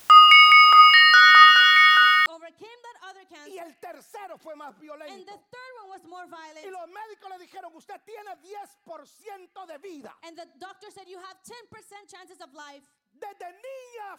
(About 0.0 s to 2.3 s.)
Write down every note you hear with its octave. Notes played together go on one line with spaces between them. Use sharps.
D#6
C#7
C#7
D#6
A#6
F#6
D#6
F#6
C#7
F#6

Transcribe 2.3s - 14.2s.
overcame that other y cancer, el tercero fue más and the violento. third one was more Y violent. los médicos le dijeron, usted tiene 10% de vida. And the doctor said, You have 10% chances of life. Desde niña